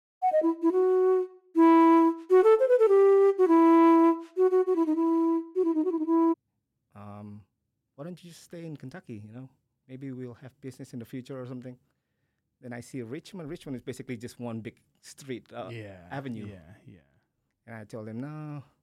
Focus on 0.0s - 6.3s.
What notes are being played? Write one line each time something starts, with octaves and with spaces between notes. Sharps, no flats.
F#5
D#5
E4
E4
F#4
E4
F#4
A4
C5
B4
A4
G4
F#4
E4
F#4
F#4
F#4
E4
D#4
E4
F#4
E4
D#4
F#4
E4
D#4
E4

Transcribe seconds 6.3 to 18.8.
Um, why don't you just stay in Kentucky? You know, maybe we'll have business in the future or something. Then I see Richmond. Richmond is basically just one big street uh, yeah. avenue, Yeah. Yeah. and I told him, "No,